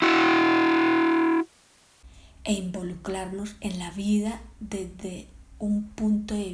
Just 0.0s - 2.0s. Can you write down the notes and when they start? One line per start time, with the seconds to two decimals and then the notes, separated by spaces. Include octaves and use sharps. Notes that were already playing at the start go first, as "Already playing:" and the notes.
0.02 E4 F#4